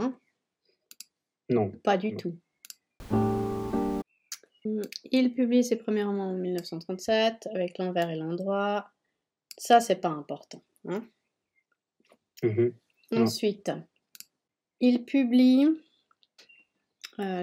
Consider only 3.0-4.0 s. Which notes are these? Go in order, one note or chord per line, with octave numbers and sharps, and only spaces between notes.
A2 G3 D4 G4
G3 A#3 D4 G4